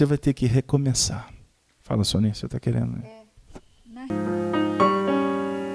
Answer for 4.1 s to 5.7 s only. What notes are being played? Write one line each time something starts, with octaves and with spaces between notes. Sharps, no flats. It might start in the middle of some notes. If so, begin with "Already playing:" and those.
Already playing: G#2 F3 D#4
F3
D#4
G3 C#6
C#4